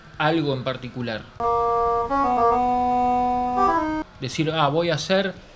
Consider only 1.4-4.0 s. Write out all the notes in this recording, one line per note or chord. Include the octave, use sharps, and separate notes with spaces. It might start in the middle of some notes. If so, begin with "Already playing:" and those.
Already playing: A#3
C#4
B3
A#3
B3
G4
E4
D#4